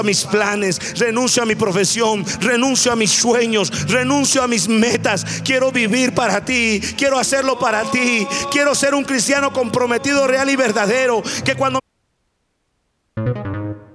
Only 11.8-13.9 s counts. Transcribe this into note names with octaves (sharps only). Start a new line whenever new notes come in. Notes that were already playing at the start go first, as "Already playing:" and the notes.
A2
B2
G#3
G2
G#2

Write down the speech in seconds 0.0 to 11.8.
mis planes, renuncio a mi profesión, renuncio a mis sueños, renuncio a mis metas. Quiero vivir para ti, quiero hacerlo para ti. Quiero ser un cristiano comprometido, real y verdadero. Que cuando